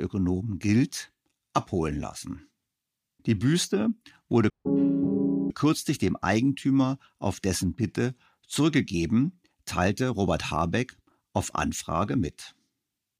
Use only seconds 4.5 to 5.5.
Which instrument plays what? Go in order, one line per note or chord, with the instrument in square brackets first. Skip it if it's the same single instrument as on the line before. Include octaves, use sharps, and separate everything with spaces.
[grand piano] E3 G3 C#4 E4 G#4
E3 G3 C#4 E4 G#4